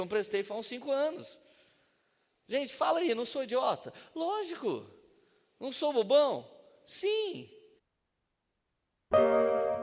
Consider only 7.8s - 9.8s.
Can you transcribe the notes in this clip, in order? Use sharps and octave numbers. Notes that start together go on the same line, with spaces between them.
A#3 G4 A#4 C#5 D#5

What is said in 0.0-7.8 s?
eu emprestei faz uns cinco anos. Gente, fala aí, não sou idiota? Lógico. Não sou bobão? Sim.